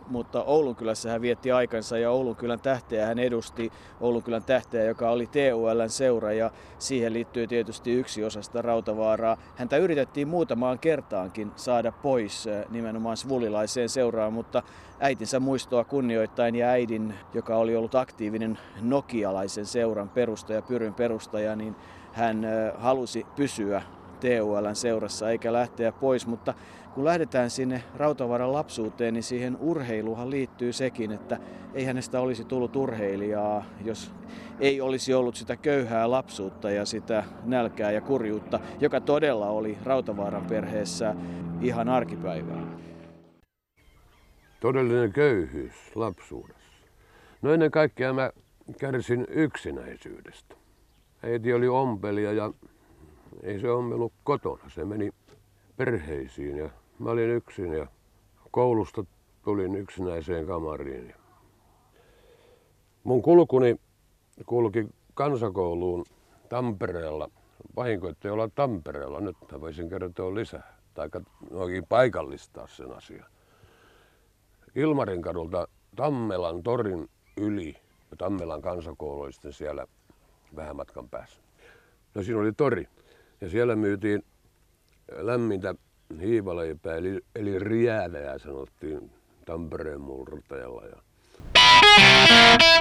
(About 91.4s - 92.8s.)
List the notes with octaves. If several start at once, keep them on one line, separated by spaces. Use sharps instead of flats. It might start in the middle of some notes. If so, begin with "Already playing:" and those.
D#5 B5
G#4
C3 G3
A#3 E4
E4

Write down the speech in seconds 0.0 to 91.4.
mutta Oulun kylässä hän vietti aikansa ja Oulun kylän tähteä hän edusti Oulun kylän tähteä, joka oli TULn seura ja siihen liittyy tietysti yksi osa sitä Rautavaaraa. Häntä yritettiin muutamaan kertaankin saada pois eh, nimenomaan svulilaiseen seuraan, mutta äitinsä muistoa kunnioittain ja äidin, joka oli ollut aktiivinen nokialaisen seuran perustaja, Pyryn perustaja, niin hän eh, halusi pysyä TULn seurassa eikä lähteä pois, mutta kun lähdetään sinne Rautavaaran lapsuuteen, niin siihen urheiluhan liittyy sekin, että ei hänestä olisi tullut urheilijaa, jos ei olisi ollut sitä köyhää lapsuutta ja sitä nälkää ja kurjuutta, joka todella oli Rautavaaran perheessä ihan arkipäivää. Todellinen köyhyys lapsuudessa. No ennen kaikkea mä kärsin yksinäisyydestä. Äiti oli ompelia ja ei se ompelu kotona. Se meni perheisiin ja Mä olin yksin ja koulusta tulin yksinäiseen kamariin. Mun kulkuni kulki kansakouluun Tampereella. Vahinko, ettei olla Tampereella. Nyt mä voisin kertoa lisää. Tai oikein paikallistaa sen asian. Ilmarin kadulta Tammelan torin yli. Tammelan kansakoulu oli sitten siellä vähän matkan päässä. No siinä oli tori. Ja siellä myytiin lämmintä hiivaleipää, eli, eli riäädää sanottiin Tampereen murtajalla. Ja